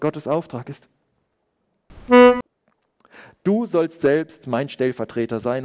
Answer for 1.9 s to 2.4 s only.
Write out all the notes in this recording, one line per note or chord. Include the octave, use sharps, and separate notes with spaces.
B3